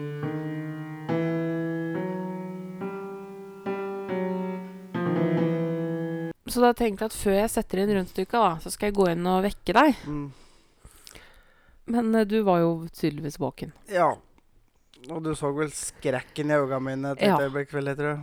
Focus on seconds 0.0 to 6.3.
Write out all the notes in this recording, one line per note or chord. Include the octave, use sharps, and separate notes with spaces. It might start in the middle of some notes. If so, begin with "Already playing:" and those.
Already playing: D3
D#3
E3
F#3
G3
G3
F#3
F3
D#3
E3
E3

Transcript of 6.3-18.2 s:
så da tenkte jeg at før jeg setter inn rundstykka, da, så skal jeg gå inn og vekke deg. Mm. Men eh, du var jo tydeligvis våken. Ja. Og du så vel skrekken i øynene mine et Ja. øyeblikk, vil jeg tror.